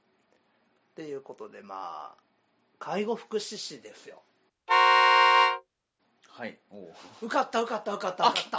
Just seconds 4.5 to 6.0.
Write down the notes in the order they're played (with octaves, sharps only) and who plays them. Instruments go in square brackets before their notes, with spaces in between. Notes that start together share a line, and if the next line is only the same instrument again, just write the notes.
[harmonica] F#4 A#4 C5